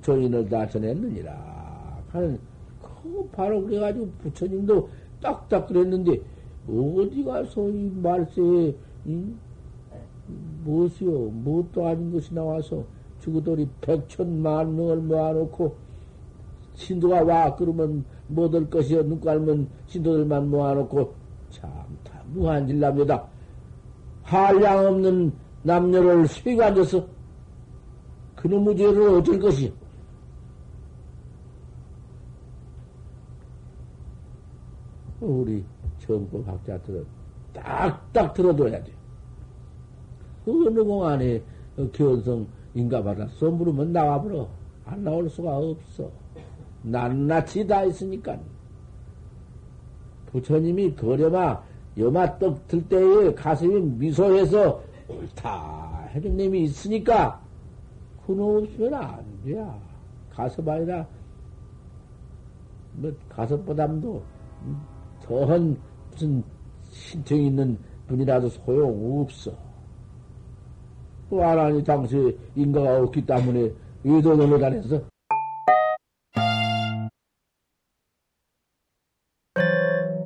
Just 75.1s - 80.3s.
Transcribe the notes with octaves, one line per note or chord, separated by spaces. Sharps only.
A5
D#5 F#5
A2 F5
E3 F#3 C5 C#5 A6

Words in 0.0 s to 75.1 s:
조인을 다 전했느니라 하는 그 바로 그래가지고 부처님도 딱딱 그랬는데 어디 가서 이 말세에 이 무엇이요? 무엇도 아닌 것이 나와서 죽어돌이 백천만 명을 모아놓고 신도가 와 그러면 뭐될 것이요? 눈 깔면 신도들만 모아놓고 참다 무한질 남녀다 한량 없는 남녀를 수익 앉아서 그놈의 죄를 어쩔 것이요? 우리 정법 학자들은 딱딱 들어둬야 돼. 그 어느 공안에 견성 인가 받았어 물으면 나와버려. 안 나올 수가 없어. 낱낱이 다 있으니까. 부처님이 거려마 여마 떡들 때에 가슴이 미소해서 옳다 해준 놈이 있으니까 그놈 없으면 안 돼. 가섭 아니라 뭐 가섭보담도 더한 무슨 신청 있는 분이라도 소용없어. 또하나니 당시에 인가가 없기 때문에 외도 너를 다녀서